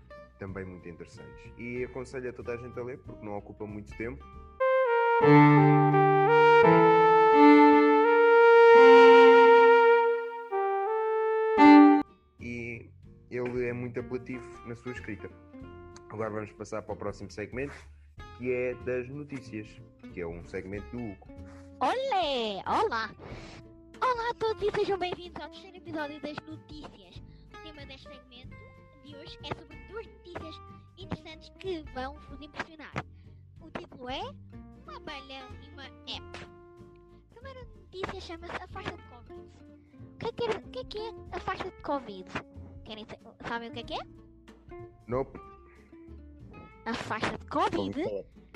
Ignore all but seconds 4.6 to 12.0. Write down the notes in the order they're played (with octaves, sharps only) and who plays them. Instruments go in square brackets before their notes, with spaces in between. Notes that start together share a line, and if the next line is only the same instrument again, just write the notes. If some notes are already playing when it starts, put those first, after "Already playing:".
Already playing: [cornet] C5
A#4
[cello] D3 [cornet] A4
[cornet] G4
G4
A#4
[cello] E3 [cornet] A4
[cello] D4
[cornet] A#4
[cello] C4
[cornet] G4
A4
[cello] D4 [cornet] G4